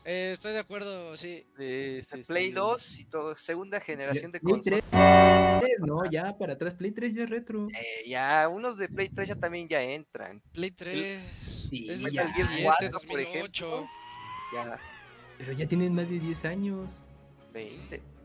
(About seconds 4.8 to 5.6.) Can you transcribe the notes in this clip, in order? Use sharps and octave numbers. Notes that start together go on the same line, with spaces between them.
F#2 G3 F#4